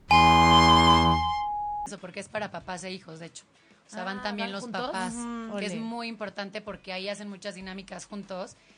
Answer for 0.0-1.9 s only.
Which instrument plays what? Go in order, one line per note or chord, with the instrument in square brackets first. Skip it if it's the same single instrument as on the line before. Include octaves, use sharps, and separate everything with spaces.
[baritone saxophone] E2 [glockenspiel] G#5 [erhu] C6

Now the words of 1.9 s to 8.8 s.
eso, porque es para papás e hijos, de hecho. O sea, Ah, van también ¿van los juntos? papás, que es muy importante porque ahí hacen muchas dinámicas juntos.